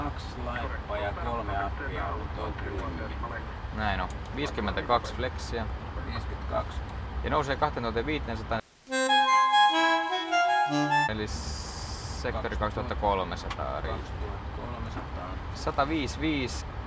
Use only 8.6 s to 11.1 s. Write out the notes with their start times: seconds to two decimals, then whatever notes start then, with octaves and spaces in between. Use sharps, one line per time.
8.90 C4
9.09 G#5
9.27 C6
9.52 G#5
9.72 E4
10.10 F#4
10.31 F5
10.48 G#5
10.69 D3
10.90 A5